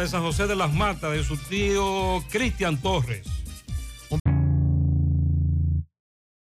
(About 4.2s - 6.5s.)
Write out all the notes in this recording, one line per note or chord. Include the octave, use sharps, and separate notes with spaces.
E2 C#3 C#4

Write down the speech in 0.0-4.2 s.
de San José de las Matas, de su tío Cristian Torres. Un